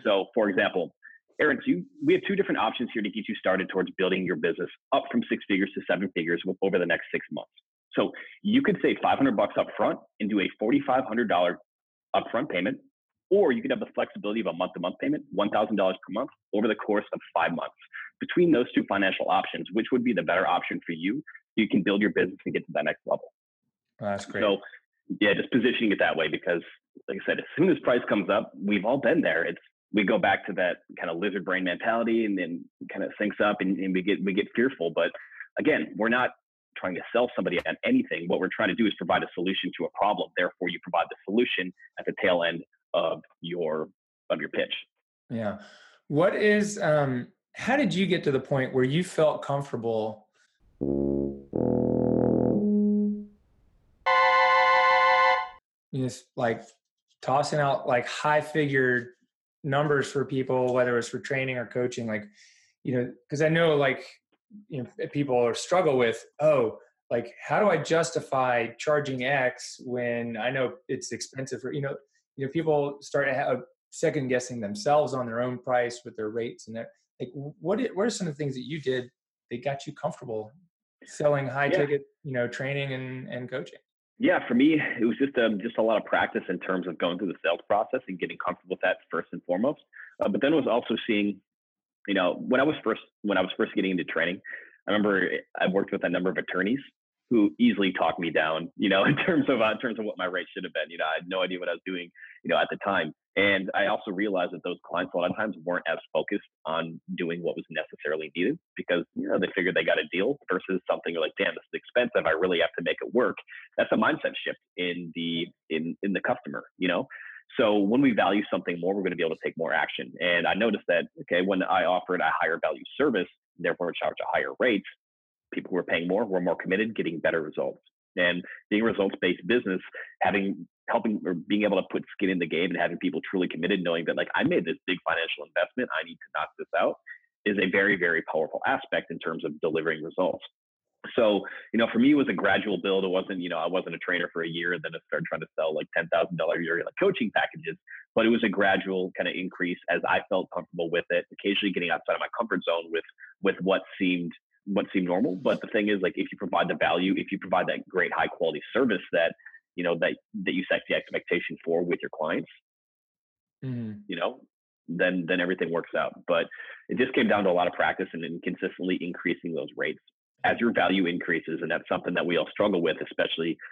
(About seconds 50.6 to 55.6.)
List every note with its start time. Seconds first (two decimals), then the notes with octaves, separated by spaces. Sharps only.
50.81 C#2
51.54 E1
52.54 G#3
54.06 C5 F#5 A5 B5 C6